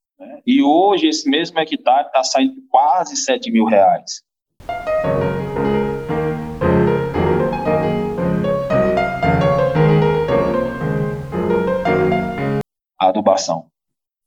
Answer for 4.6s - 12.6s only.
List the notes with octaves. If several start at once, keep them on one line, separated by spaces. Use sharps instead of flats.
F5
D#5
G#1 F#2 C#3 C#5
A#4
G#4
C#2 C#3 G#3 A#4
G#4
A#4
D#2 D#3 A#3
F1 F2 C#3 F3 G#3 C5
A#4
F1 F2 D#3 F#3 A#3 G#4
A#4
C5
G#5
F#2 D#3 A#3 D#5
G#4
F2 C#3 G#3 C5
C#5
C2 C3 F#3 D#5
F5
F1 D#2 C#3 F5
C#5
C5
D#2 D#3 G#3 A#4
G#4
A#4
A#4
C#2 C3 F3 A#3 C#5
C5
D#2 C#3 G#3
F#1 F#2 F3 G#3 G#4
A#4
C5
F#2 D#3 F#3 A#3 F5
F5
C#3 G#3